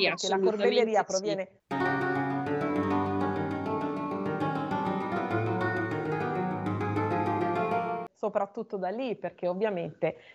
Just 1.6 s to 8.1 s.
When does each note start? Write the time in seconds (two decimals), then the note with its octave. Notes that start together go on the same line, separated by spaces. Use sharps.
1.71 C#3 D#4
1.80 F#4
1.85 C#3 G4
2.01 C#3 F#4
2.15 C#3
2.30 B3
2.46 D3
2.61 G2 E4
2.76 G2
2.83 D#4
2.90 B3 D4
3.06 B3
3.20 D#3 C#4
3.36 D#3
3.51 D#3
3.66 A3
3.81 A3 D4
3.96 A3
4.11 G3
4.26 D#3
4.40 D#3 C#4
4.55 C4
4.71 G3 D4
4.85 G3 D#4
5.00 G3 D#4
5.12 B3 E4 F4
5.31 A2 F4
5.46 F#3
5.61 A2 F#4
5.76 A2
5.91 D#3
6.05 D#3
6.12 G#4
6.20 B3 G4
6.35 F#3
6.51 G#2
6.66 G#2
6.80 G#2 G#4
6.96 G#2 A4
7.11 F3 G#4
7.26 F3 G4
7.41 F3 G4
7.55 A3 F4
7.71 A#3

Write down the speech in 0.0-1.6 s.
perché la corbelleria proviene sì.